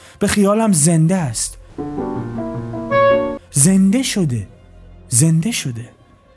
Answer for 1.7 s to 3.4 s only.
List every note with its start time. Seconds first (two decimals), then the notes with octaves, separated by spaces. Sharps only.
1.78 D3
1.97 G3 B3 D4 F#4
2.16 A#2
2.35 A#3 E4
2.54 A#2
2.73 A#3 E4
2.91 A#2 C#5
3.10 A#3 D4 F#4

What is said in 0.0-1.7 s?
به خیالم زنده است.